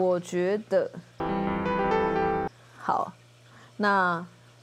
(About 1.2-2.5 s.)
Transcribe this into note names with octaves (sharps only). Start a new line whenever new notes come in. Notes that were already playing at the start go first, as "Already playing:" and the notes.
Already playing: F2 E3 G4
G3
F2
F2 B4
G4
F2
A4
E3
G4
F2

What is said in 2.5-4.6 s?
好，那